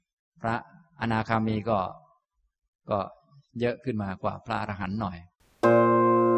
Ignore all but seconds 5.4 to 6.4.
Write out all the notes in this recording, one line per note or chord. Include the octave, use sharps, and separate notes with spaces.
A#2 C5